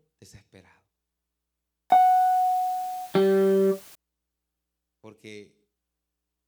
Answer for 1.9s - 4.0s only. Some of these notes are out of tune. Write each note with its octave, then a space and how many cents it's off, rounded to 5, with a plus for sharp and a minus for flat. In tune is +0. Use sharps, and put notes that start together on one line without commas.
F#5 -5
G3 -20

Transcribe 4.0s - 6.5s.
Porque